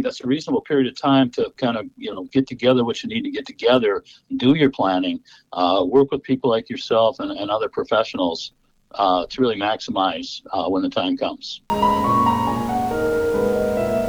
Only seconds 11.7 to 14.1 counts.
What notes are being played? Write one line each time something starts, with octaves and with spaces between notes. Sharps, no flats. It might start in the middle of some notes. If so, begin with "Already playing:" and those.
Already playing: A#2 G#3 C#4 A#5
B5
A#2 C#6
A#5
A#2 G#5
F#5
D#4 A#4
A#4
G#3 B4
D#5
A#2 E5